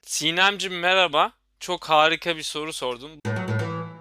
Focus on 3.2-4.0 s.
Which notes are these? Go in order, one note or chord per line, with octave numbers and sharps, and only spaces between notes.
A2
F#3
A2
E3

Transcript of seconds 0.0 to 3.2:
Sinemcim merhaba. Çok harika bir soru sordun.